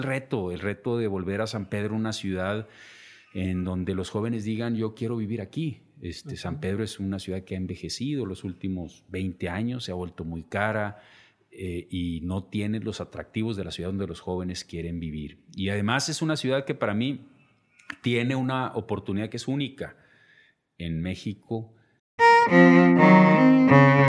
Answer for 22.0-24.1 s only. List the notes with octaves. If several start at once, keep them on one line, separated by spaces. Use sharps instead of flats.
A#4
F3 C4
D#3 F#3
C4
C#3